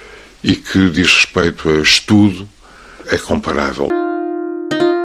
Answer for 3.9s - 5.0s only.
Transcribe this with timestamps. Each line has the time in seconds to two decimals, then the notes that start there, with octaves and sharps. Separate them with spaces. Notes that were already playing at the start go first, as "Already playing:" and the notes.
Already playing: D#4 F4
4.71 D#4
4.80 F4